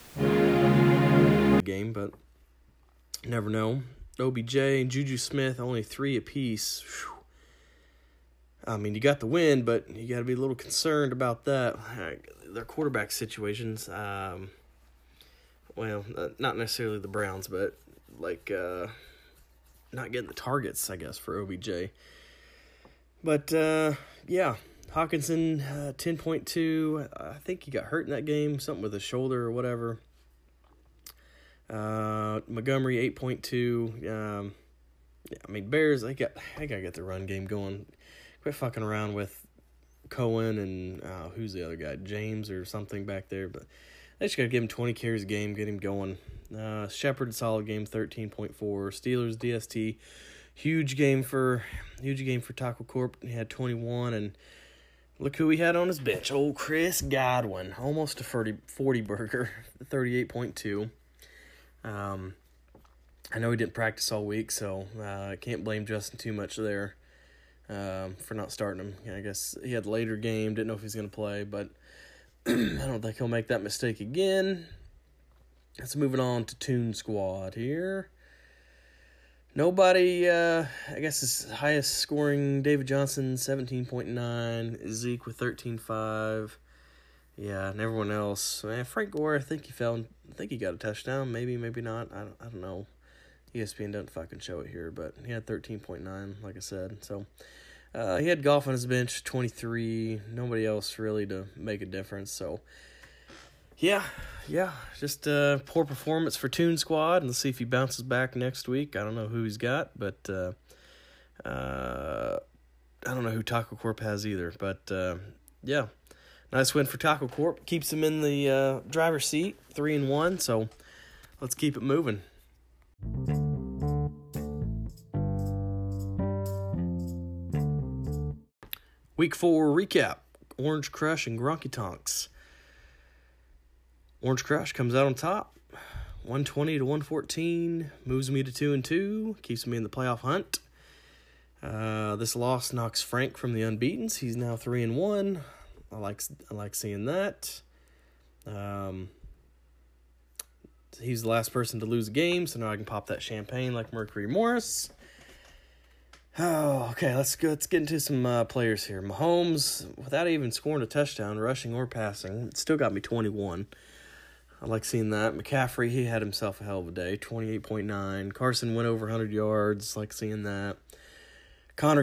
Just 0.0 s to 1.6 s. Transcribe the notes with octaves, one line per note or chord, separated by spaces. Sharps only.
D#2 C#3 G#3 F4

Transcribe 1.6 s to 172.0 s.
game, but never know. OBJ and Juju Smith only three apiece. Whew. I mean, you got the win, but you got to be a little concerned about that. Their quarterback situations. Um, well, uh, not necessarily the Browns, but like uh, not getting the targets, I guess, for OBJ. But uh, yeah, Hockenson, uh, 10.2. I think he got hurt in that game, something with his shoulder or whatever. Uh, Montgomery eight point two. Um, yeah, I mean Bears. They got they gotta get the run game going. Quit fucking around with Cohen and uh, who's the other guy, James or something back there. But they just gotta give him twenty carries a game, get him going. Uh, Shepard solid game, thirteen point four. Steelers DST, huge game for huge game for Taco Corp. He had twenty one and. Look who he had on his bench. Old Chris Godwin. Almost a 40, 40 burger. 38.2. Um, I know he didn't practice all week, so uh, I can't blame Justin too much there um, for not starting him. I guess he had later game, didn't know if he's going to play, but I don't think he'll make that mistake again. Let's move on to Toon Squad here. Nobody, uh, I guess, his highest scoring David Johnson, 17.9. Zeke with 13.5. Yeah, and everyone else. Man, Frank Gore, I think he fell. I think he got a touchdown. Maybe, maybe not. I don't, I don't know. ESPN doesn't fucking show it here, but he had 13.9, like I said. So uh, he had Goff on his bench, 23. Nobody else really to make a difference. So yeah, yeah, just uh, poor performance for Toon Squad, and let's see if he bounces back next week. I don't know who he's got, but uh, uh, I don't know who Taco Corp has either. But uh, yeah, nice win for Taco Corp. Keeps him in the uh, driver's seat, three and one. So let's keep it moving. Week four recap: Orange Crush and Gronky Tonks. Orange Crush comes out on top, 120 to 114, moves me to two and two, keeps me in the playoff hunt. Uh, this loss knocks Frank from the unbeaten's. He's now three and one. I like I like seeing that. Um, he's the last person to lose a game, so now I can pop that champagne like Mercury Morris. Oh, okay. Let's go. Let's get into some uh, players here. Mahomes, without even scoring a touchdown, rushing or passing, still got me twenty one. I like seeing that. McCaffrey, he had himself a hell of a day, 28.9. Carson went over 100 yards, like seeing that. Connor